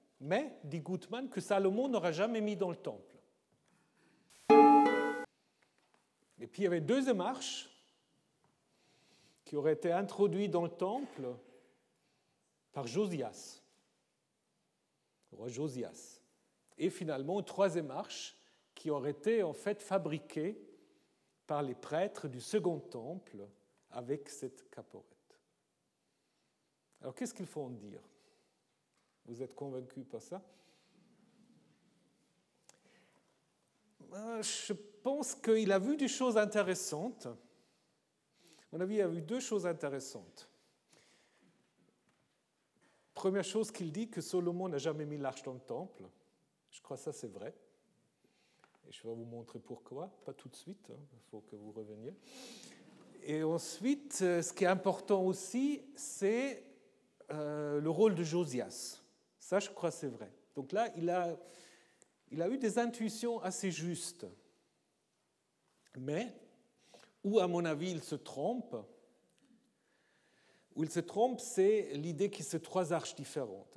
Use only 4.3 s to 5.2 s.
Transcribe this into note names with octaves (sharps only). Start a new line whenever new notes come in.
D4 A4 G#5
B4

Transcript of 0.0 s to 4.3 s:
mais, dit Gutmann, que Salomon n'aura jamais mis dans le temple.